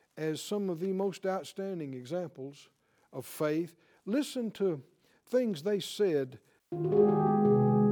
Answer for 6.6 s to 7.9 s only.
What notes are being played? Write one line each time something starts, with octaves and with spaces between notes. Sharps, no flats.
D#3 F4
F#4
G#3 B3 G#4
G4
D#3 G4
G#3 B3
C3 G#4
D#3 G#3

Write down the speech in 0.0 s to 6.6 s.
as some of the most outstanding examples of faith. Listen to things they said